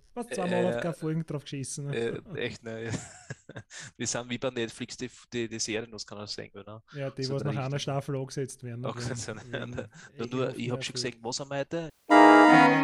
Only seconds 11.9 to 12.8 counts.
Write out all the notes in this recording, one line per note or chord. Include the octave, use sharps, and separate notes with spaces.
E3 A#3 D#4 G#4 F5 A#5 B5
D#3 B3 C#4